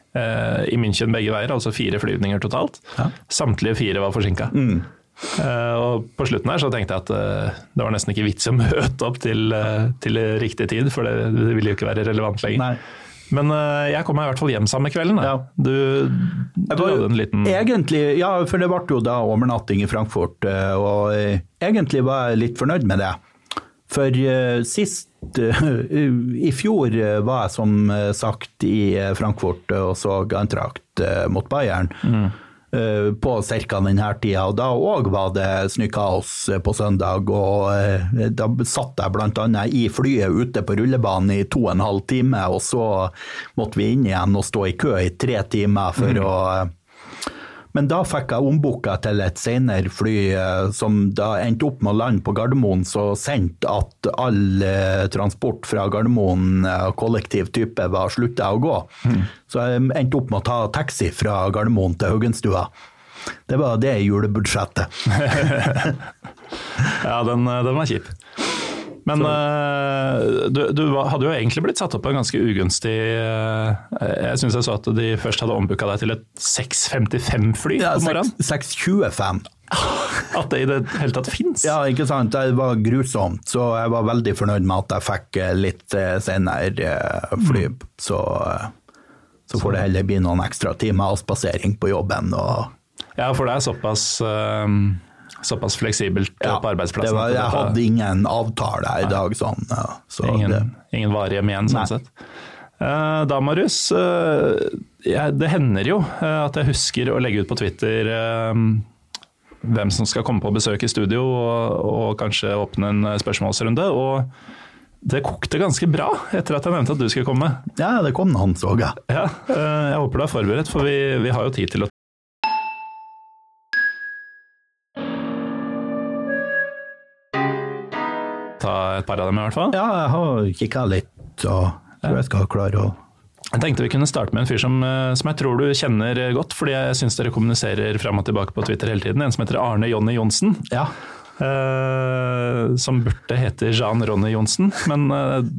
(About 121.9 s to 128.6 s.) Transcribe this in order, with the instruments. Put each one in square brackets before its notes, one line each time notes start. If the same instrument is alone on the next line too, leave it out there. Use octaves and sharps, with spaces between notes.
[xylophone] A5
G#6
[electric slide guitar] E3 A#3 C#4 [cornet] D5
[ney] C#5
[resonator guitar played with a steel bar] C#3 G#3 F#4 G4
E3 G#3 B3 D#4